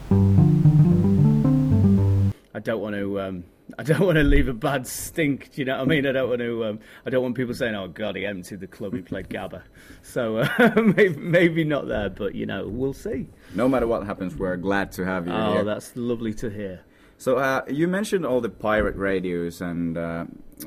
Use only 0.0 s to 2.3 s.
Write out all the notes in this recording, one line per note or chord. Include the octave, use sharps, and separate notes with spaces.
G2 G3
D3 F3
D3 D#3
D#3
F3
G2
G3
D3
A3
D3 C4
G2 A3
G3
G2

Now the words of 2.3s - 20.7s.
I don't want to. Um, I don't want to leave a bad stink. Do you know what I mean? I don't want to. Um, I don't want people saying, "Oh God, he emptied the club. He played Gabba." So uh, maybe, maybe not there, but you know, we'll see. No matter what happens, we're glad to have you Oh, here. that's lovely to hear. So uh, you mentioned all the pirate radios and uh,